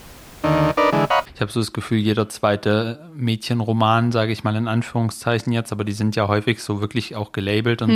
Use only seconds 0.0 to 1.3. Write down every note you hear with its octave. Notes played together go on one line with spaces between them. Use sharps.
D#2 D3 D#3
D4 D#4 A#4 B4 D5
D3 E3 G#3
C#5 D#5 F5 F#5 A#5 B5